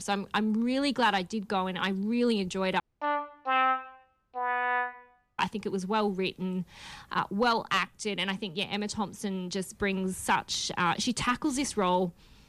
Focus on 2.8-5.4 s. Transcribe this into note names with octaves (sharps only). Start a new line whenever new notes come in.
D4
C4
B3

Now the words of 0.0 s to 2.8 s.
So I'm, I'm really glad I did go and I really enjoyed it.